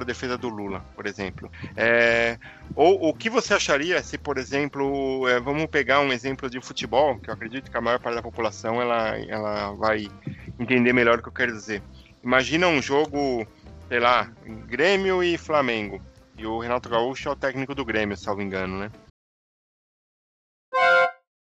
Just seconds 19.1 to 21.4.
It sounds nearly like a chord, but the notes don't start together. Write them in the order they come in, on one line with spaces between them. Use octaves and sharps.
C5 F#5 F5